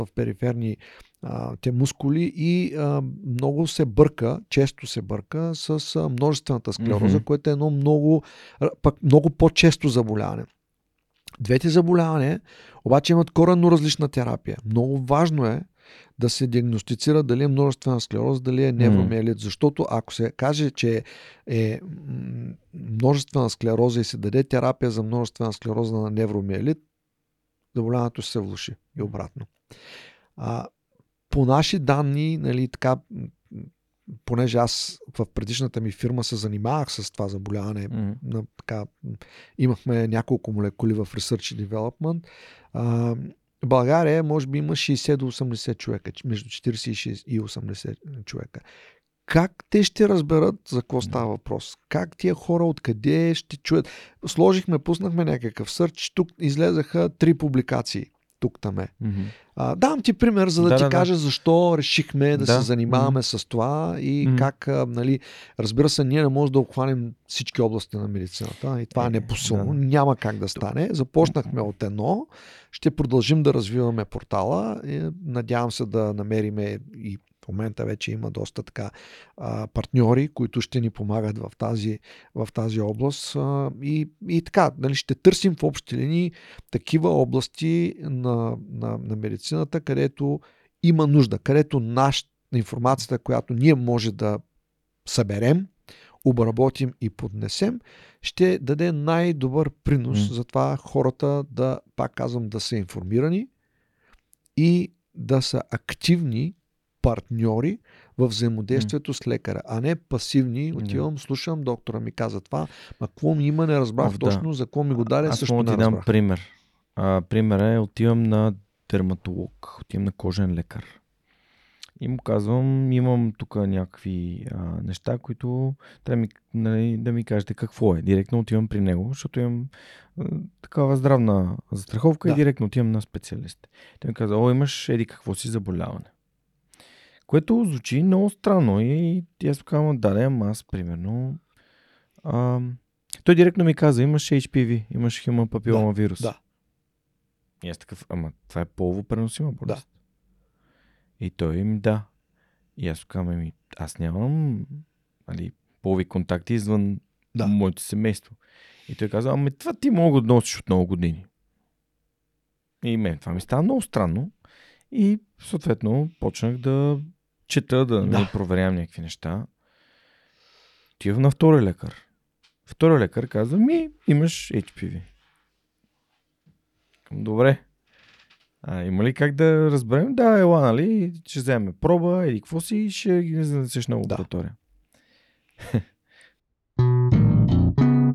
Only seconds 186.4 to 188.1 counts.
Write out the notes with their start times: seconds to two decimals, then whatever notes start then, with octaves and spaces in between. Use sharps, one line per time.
186.79 B2
187.11 A#1 A2 D#3 G3
187.48 A#1 F2
187.78 C#3 B3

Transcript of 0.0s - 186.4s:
в периферни а, те мускули и а, много се бърка, често се бърка с а, множествената склероза, mm-hmm. което е едно много, пък много по-често заболяване. Двете заболявания обаче имат коренно различна терапия. Много важно е да се диагностицира дали е множествена склероза, дали е невромиелит. Защото ако се каже, че е множествена склероза и се даде терапия за множествена склероза на невромиелит, заболяването се влуши и обратно. А, по наши данни, нали, така, понеже аз в предишната ми фирма се занимавах с това заболяване, mm-hmm. на, така, имахме няколко молекули в Research и Development, а, България може би има 60 до 80 човека, между 40 и 80 човека. Как те ще разберат за какво става въпрос? Как тия хора откъде ще чуят? Сложихме, пуснахме някакъв сърч, тук излезаха три публикации. Тук там е. Mm-hmm. А, давам ти пример, за да, да ти да, кажа да. защо решихме да, да. се занимаваме mm-hmm. с това и mm-hmm. как, а, нали, разбира се, ние не можем да обхванем всички области на медицината и това е, е непосилно. Да. Няма как да стане. Започнахме от едно, ще продължим да развиваме портала. И надявам се да намериме и момента вече има доста така а, партньори, които ще ни помагат в тази, в тази област. А, и, и така, нали, ще търсим в общи линии такива области на, на, на медицината, където има нужда, където наш, информацията, която ние може да съберем, обработим и поднесем, ще даде най-добър принос mm. за това хората да, пак казвам, да са информирани и да са активни партньори в взаимодействието mm. с лекаря, а не пасивни. Отивам, слушам, доктора ми каза това, ма какво ми има, не разбрах О, точно, да. за какво ми го даде, Аз също не ти дам пример. А, пример е, отивам на дерматолог, отивам на кожен лекар. И му казвам, имам тук някакви а, неща, които трябва ми, нали, да ми кажете какво е. Директно отивам при него, защото имам а, такава здравна застраховка да. и директно отивам на специалист. Той ми каза, о, имаш еди какво си заболяване. Което звучи много странно и аз казвам, да, да, ама аз примерно... А, той директно ми каза, имаш HPV, имаш хима папилома да, вирус. Да. И аз такъв, ама това е полово преносима болест. Да. И той им да. И аз казвам, ми, аз нямам али, полови контакти извън да. моето семейство. И той каза, ами това ти мога да носиш от много години. И мен това ми става много странно. И съответно почнах да чета, да, да. проверявам някакви неща. Отивам на втори лекар. Втори лекар казва ми, имаш HPV. Добре. А, има ли как да разберем? Да, ела, нали? Ще вземе проба или какво си и ще ги занесеш на лаборатория. Да.